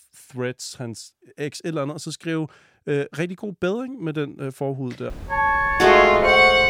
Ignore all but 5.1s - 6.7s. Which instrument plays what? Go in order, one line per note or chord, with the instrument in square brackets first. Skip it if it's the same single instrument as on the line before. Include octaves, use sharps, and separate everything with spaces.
[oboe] C#5 [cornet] A5
[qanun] G#3 A3 F#4 [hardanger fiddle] D#4 F4
[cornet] C5 [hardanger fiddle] F#5 [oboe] C#6